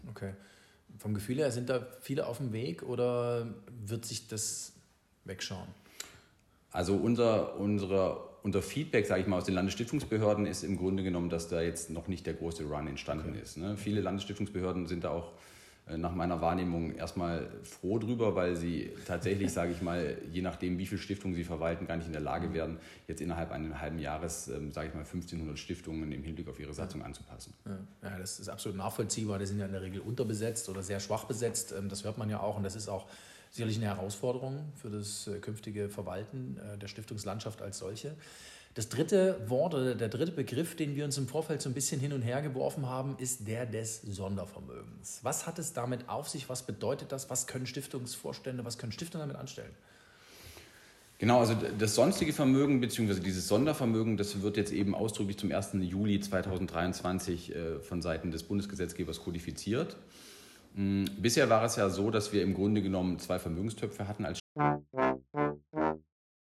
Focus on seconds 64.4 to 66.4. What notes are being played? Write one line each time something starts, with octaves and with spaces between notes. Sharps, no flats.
D2 D3
C2 C3
D2 D3
D#2 D#3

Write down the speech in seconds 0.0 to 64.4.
Okay. Vom Gefühl her, sind da viele auf dem Weg oder wird sich das wegschauen? Also unser, unsere, unser Feedback, sage ich mal, aus den Landesstiftungsbehörden ist im Grunde genommen, dass da jetzt noch nicht der große Run entstanden okay. ist. Ne? Viele Landesstiftungsbehörden sind da auch nach meiner Wahrnehmung erstmal froh drüber, weil sie tatsächlich, sage ich mal, je nachdem, wie viele Stiftungen sie verwalten, gar nicht in der Lage werden, jetzt innerhalb eines halben Jahres, ähm, sage ich mal, 1500 Stiftungen im Hinblick auf ihre Satzung anzupassen. Ja. ja, das ist absolut nachvollziehbar. Die sind ja in der Regel unterbesetzt oder sehr schwach besetzt. Ähm, das hört man ja auch und das ist auch sicherlich eine Herausforderung für das äh, künftige Verwalten äh, der Stiftungslandschaft als solche. Das dritte Wort oder der dritte Begriff, den wir uns im Vorfeld so ein bisschen hin und her geworfen haben, ist der des Sondervermögens. Was hat es damit auf sich? Was bedeutet das? Was können Stiftungsvorstände, was können Stiftungen damit anstellen? Genau, also das sonstige Vermögen bzw. dieses Sondervermögen, das wird jetzt eben ausdrücklich zum 1. Juli 2023 äh, von Seiten des Bundesgesetzgebers kodifiziert. Mm, bisher war es ja so, dass wir im Grunde genommen zwei Vermögenstöpfe hatten als